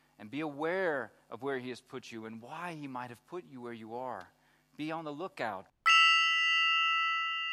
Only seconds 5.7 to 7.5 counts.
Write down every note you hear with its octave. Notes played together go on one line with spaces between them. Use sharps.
E6 B6 E7 F7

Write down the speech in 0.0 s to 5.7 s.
and be aware of where He has put you and why He might have put you where you are. Be on the lookout.